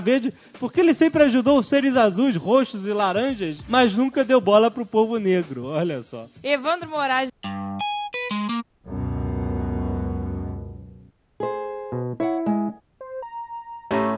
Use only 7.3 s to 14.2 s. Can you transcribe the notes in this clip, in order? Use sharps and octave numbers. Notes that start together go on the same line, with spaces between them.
G2
G#5
B4
G#3
A#3
C#2 F#2 B2
G#4 C5
B2
E4 C#5 F#5
G#3
C5
A#5
A2 A3 C#4 G4 E5 A#5